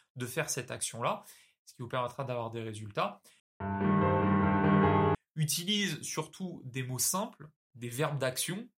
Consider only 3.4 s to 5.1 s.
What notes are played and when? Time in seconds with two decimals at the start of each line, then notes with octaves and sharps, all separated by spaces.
3.60 G2
3.80 D#3 G3
4.01 G2 C5
4.21 D#3 G3
4.43 G2
4.63 D#3 G3
4.83 G2 G#4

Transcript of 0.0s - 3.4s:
de faire cette action-là, ce qui vous permettra d'avoir des résultats.